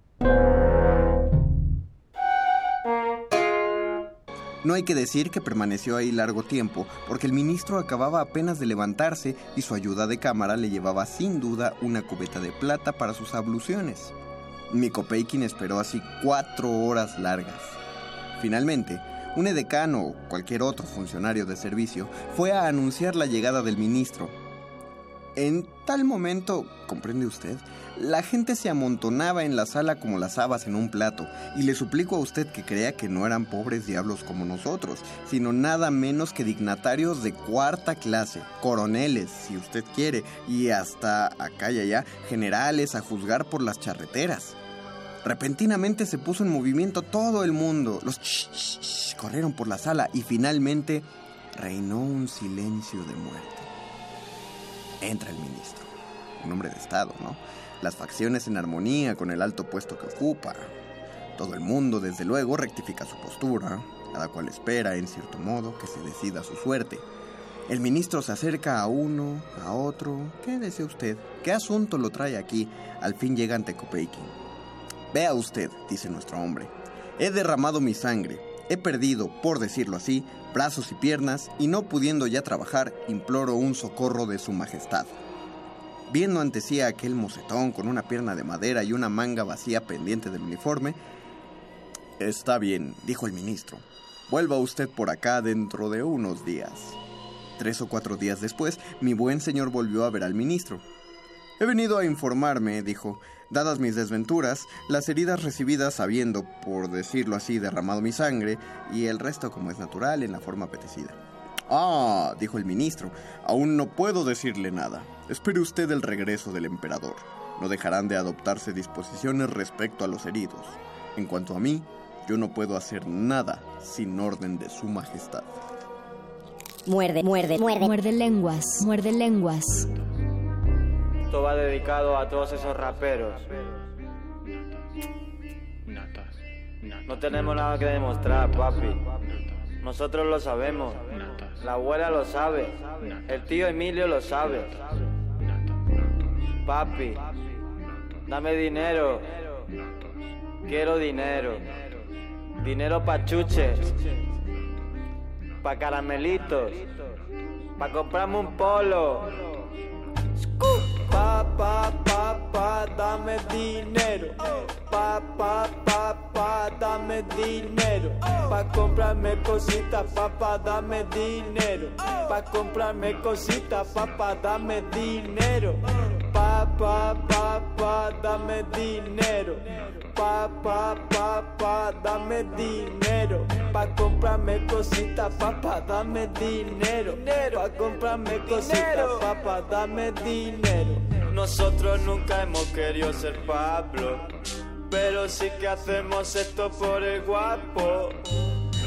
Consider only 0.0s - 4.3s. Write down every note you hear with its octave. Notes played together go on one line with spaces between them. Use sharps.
D1 E2 G#2 E3 B3 C5
F2 C3 D#3
F#5 G5
A#3
G#3 F4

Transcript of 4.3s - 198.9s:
No hay que decir que permaneció ahí largo tiempo, porque el ministro acababa apenas de levantarse y su ayuda de cámara le llevaba sin duda una cubeta de plata para sus abluciones. Miko Peikin esperó así cuatro horas largas. Finalmente, Un edecano o cualquier otro funcionario de servicio fue a anunciar la llegada del ministro. En tal momento, comprende usted, la gente se amontonaba en la sala como las habas en un plato, y le suplico a usted que crea que no eran pobres diablos como nosotros, sino nada menos que dignatarios de cuarta clase, coroneles, si usted quiere, y hasta acá y allá, generales a juzgar por las charreteras. Repentinamente se puso en movimiento todo el mundo. Los ch corrieron por la sala y finalmente reinó un silencio de muerte. Entra el ministro, un hombre de Estado, ¿no? Las facciones en armonía con el alto puesto que ocupa. Todo el mundo, desde luego, rectifica su postura, cada cual espera, en cierto modo, que se decida su suerte. El ministro se acerca a uno, a otro. ¿Qué desea usted? ¿Qué asunto lo trae aquí? Al fin llega ante Kopeikin. Vea usted, dice nuestro hombre, he derramado mi sangre, he perdido, por decirlo así, brazos y piernas y no pudiendo ya trabajar, imploro un socorro de su majestad. Viendo ante sí a aquel mocetón con una pierna de madera y una manga vacía pendiente del uniforme, Está bien, dijo el ministro. Vuelva usted por acá dentro de unos días. Tres o cuatro días después, mi buen señor volvió a ver al ministro. He venido a informarme, dijo, dadas mis desventuras, las heridas recibidas habiendo, por decirlo así, derramado mi sangre, y el resto como es natural en la forma apetecida. Ah, dijo el ministro, aún no puedo decirle nada. Espere usted el regreso del emperador. No dejarán de adoptarse disposiciones respecto a los heridos. En cuanto a mí, yo no puedo hacer nada sin orden de su majestad. Muerde, muerde, muerde. Muerde lenguas, muerde lenguas. Esto va dedicado a todos esos raperos. No tenemos nada que demostrar, papi. Nosotros lo sabemos. La abuela lo sabe. El tío Emilio lo sabe. Papi, dame dinero. Quiero dinero. Dinero pa' chuches. Pa' caramelitos. Pa' comprarme un polo Pa, pa, dame dinero. Pa, pa, dame dinero. Pa comprarme cositas, papá, dame dinero. Pa comprarme cositas, papá, dame dinero. Pa, pa, pa, pa, dame dinero. Pa, pa, pa, pa, dame dinero. Pa comprarme cositas, papá, dame dinero. Pa comprarme cositas, papá, dame dinero. Nosotros nunca hemos querido ser Pablo, pero sí que hacemos esto por el guapo.